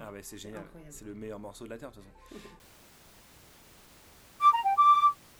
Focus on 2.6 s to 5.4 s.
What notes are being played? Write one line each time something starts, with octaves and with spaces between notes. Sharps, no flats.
D6
A#5
G5
D6